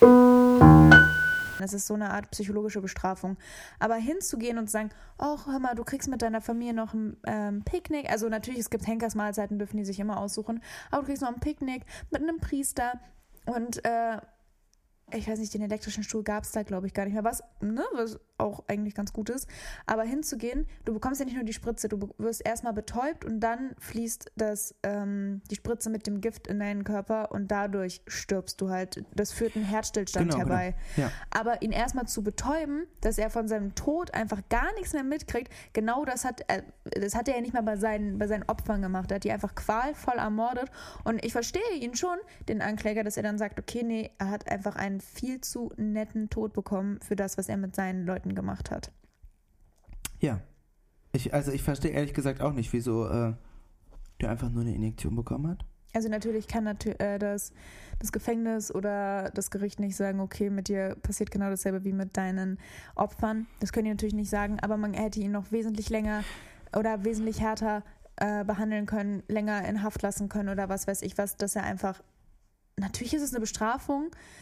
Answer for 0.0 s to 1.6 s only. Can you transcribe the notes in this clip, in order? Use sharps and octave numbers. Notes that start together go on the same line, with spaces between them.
B3
D#2
F#6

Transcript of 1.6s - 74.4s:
Das ist so eine Art psychologische Bestrafung. Aber hinzugehen und zu sagen, oh, hör mal, du kriegst mit deiner Familie noch ein ähm, Picknick. Also natürlich, es gibt Henkersmahlzeiten, dürfen die sich immer aussuchen. Aber du kriegst noch ein Picknick mit einem Priester und äh, ich weiß nicht, den elektrischen Stuhl gab es da, glaube ich, gar nicht mehr. Was, ne, was auch eigentlich ganz gut ist. Aber hinzugehen, du bekommst ja nicht nur die Spritze, du wirst erstmal betäubt und dann fließt das, ähm, die Spritze mit dem Gift in deinen Körper und dadurch stirbst du halt. Das führt einen Herzstillstand genau, herbei. Genau. Ja. Aber ihn erstmal zu betäuben, dass er von seinem Tod einfach gar nichts mehr mitkriegt, genau das hat, äh, das hat er ja nicht mal bei seinen, bei seinen Opfern gemacht. Er hat die einfach qualvoll ermordet. Und ich verstehe ihn schon, den Ankläger, dass er dann sagt, okay, nee, er hat einfach einen viel zu netten Tod bekommen für das, was er mit seinen Leuten gemacht hat. Ja. Ich, also ich verstehe ehrlich gesagt auch nicht, wieso äh, der einfach nur eine Injektion bekommen hat. Also natürlich kann natürlich, äh, das, das Gefängnis oder das Gericht nicht sagen, okay, mit dir passiert genau dasselbe wie mit deinen Opfern. Das können die natürlich nicht sagen, aber man hätte ihn noch wesentlich länger oder wesentlich härter äh, behandeln können, länger in Haft lassen können oder was weiß ich was, dass er einfach. Natürlich ist es eine Bestrafung,